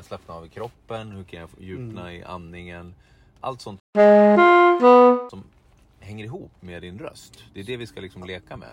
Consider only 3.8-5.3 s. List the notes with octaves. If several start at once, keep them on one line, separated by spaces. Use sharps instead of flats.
G#3
F4
B3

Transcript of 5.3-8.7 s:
som hänger ihop med din röst. Det är det vi ska liksom leka med.